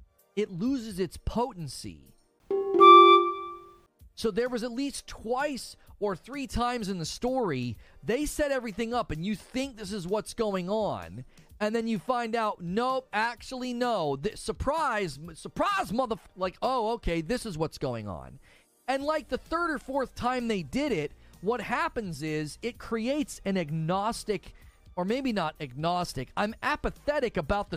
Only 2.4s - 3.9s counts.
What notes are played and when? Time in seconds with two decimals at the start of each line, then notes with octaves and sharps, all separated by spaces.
2.51 G4
2.74 F4
2.79 G4 D6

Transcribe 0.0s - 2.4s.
It loses its potency.